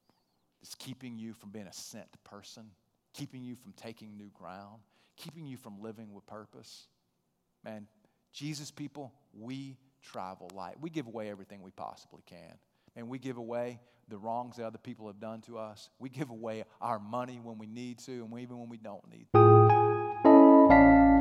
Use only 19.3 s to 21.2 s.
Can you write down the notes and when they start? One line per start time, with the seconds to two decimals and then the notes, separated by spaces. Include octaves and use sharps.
19.34 A2 F4 G#4 G5 D#6
19.70 G#5
20.25 C#4 E4 A4 D#5 A5 B5
20.69 A1 C#4 D5 F5 A5 B6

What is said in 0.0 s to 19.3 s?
It's keeping you from being a sent person, keeping you from taking new ground, keeping you from living with purpose. Man, Jesus people, we travel light. We give away everything we possibly can. And we give away the wrongs that other people have done to us. We give away our money when we need to, and even when we don't need